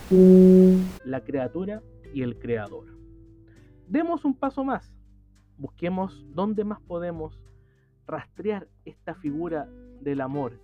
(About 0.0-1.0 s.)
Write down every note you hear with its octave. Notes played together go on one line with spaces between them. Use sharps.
F#3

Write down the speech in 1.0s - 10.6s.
la criatura y el creador. Demos un paso más, busquemos dónde más podemos rastrear esta figura del amor.